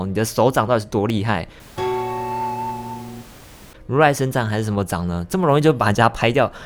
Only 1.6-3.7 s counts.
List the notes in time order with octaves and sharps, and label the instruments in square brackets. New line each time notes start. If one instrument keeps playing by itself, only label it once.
[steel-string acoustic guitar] A#2 F#4 C#5 [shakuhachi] A5